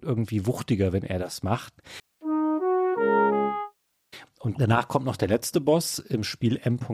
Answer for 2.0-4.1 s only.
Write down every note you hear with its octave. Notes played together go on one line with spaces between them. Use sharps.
D#4
F#4
C#2 C#3 G#3 A#4
G#4